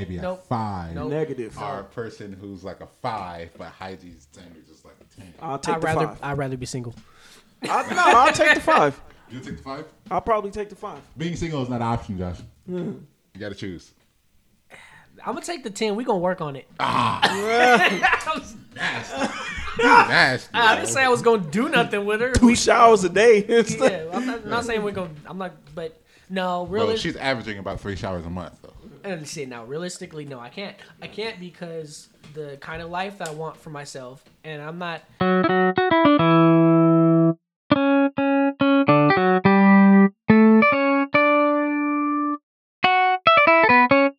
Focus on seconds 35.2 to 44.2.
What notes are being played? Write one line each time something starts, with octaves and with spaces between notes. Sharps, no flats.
F#3 F#4
E4
F#3 F#4
F#4
E4
D4
E3 E4
D4
C#4
C#4
C#4
D3 D4
G4
F#3 F#4
G3 G4
A3 A4
D5
C#4 C#5
D4 D5
F#4 F#5
E5
D5
E4 E5
A4
B3 B4
C#4 C#5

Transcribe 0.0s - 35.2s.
maybe a five. Nope. negative or a person who's like a five, but hygiene standards is like a ten. I'll take I'd the rather five I'd rather be single. I, no I'll take the five You take the five. I'll probably take the five Being single is not an option, Josh. You got to choose. I'm gonna take the ten. We gonna work on it. Ah nasty. Nasty. I didn't say I was gonna do nothing with her. two showers a day yeah, I'm not, I'm not saying we're gonna. I'm not, but no, Well, really. she's averaging about three showers a month, though. And see now, realistically, no, I can't. I can't because the kind of life that I want for myself, and I'm not.